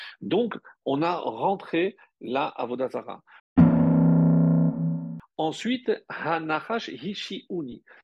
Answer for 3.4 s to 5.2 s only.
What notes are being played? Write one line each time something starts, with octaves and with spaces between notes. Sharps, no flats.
E3 F#3 A#3 C4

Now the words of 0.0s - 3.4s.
Donc, on a rentré là à Vodazara.